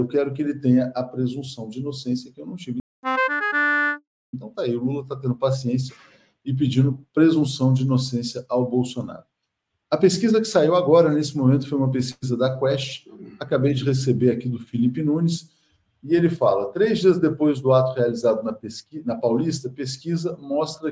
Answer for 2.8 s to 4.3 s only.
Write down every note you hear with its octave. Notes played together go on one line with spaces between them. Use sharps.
C4
C5
D4
G#4
D4